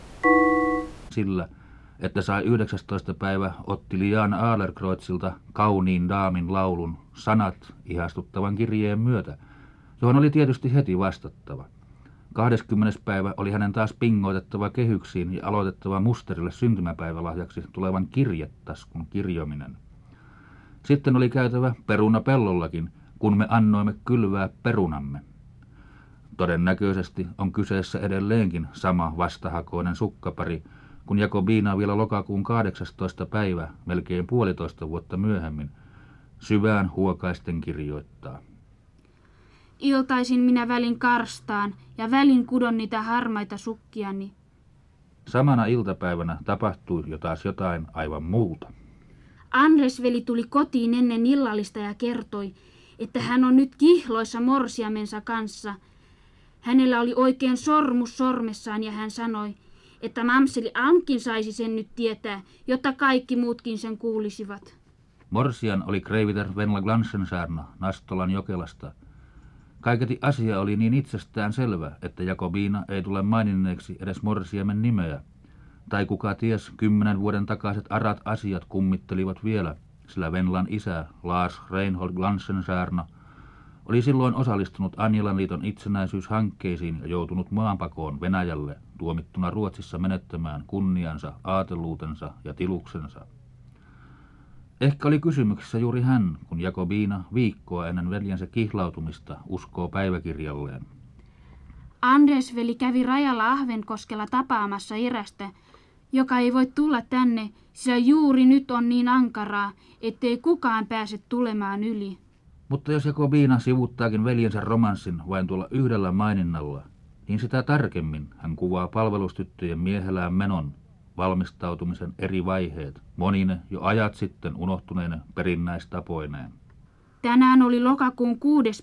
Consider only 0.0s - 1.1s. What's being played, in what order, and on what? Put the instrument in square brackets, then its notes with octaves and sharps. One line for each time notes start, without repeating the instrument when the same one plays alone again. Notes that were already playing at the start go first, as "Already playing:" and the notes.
[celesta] D#4 E4 B4 F#5 C#6 B6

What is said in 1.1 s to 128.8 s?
sillä, että sai 19. päivä otti Lian Aalerkreuzilta kauniin daamin laulun sanat ihastuttavan kirjeen myötä, johon oli tietysti heti vastattava. 20. päivä oli hänen taas pingoitettava kehyksiin ja aloitettava musterille syntymäpäivälahjaksi tulevan kirjetaskun kirjominen. Sitten oli käytävä peruna pellollakin, kun me annoimme kylvää perunamme. Todennäköisesti on kyseessä edelleenkin sama vastahakoinen sukkapari, kun Jakobiina vielä lokakuun 18. päivä, melkein puolitoista vuotta myöhemmin, syvään huokaisten kirjoittaa. Iltaisin minä välin karstaan ja välin kudon niitä harmaita sukkiani. Samana iltapäivänä tapahtui jo taas jotain aivan muuta. Andres veli tuli kotiin ennen illallista ja kertoi, että hän on nyt kihloissa morsiamensa kanssa. Hänellä oli oikein sormus sormessaan ja hän sanoi, että mamseli Ankin saisi sen nyt tietää, jotta kaikki muutkin sen kuulisivat. Morsian oli Kreiviter Venla Glansensaarna Nastolan Jokelasta– Kaiketi asia oli niin itsestään selvä, että Jakobiina ei tule maininneeksi edes Morsiemen nimeä. Tai kuka ties, kymmenen vuoden takaiset arat asiat kummittelivat vielä, sillä Venlan isä, Lars Reinhold Glansensaarna, oli silloin osallistunut Anjelan liiton itsenäisyyshankkeisiin ja joutunut maanpakoon Venäjälle, tuomittuna Ruotsissa menettämään kunniansa, aateluutensa ja tiluksensa. Ehkä oli kysymyksessä juuri hän, kun Jakobiina viikkoa ennen veljensä kihlautumista uskoo päiväkirjalleen. Andesveli kävi rajalla Ahvenkoskella tapaamassa erästä, joka ei voi tulla tänne, sillä juuri nyt on niin ankaraa, ettei kukaan pääse tulemaan yli. Mutta jos Jakobiina sivuttaakin veljensä romanssin vain tuolla yhdellä maininnalla, niin sitä tarkemmin hän kuvaa palvelustyttöjen miehelään menon, valmistautumisen eri vaiheet, monine jo ajat sitten unohtuneine perinnäistapoineen. Tänään oli lokakuun kuudes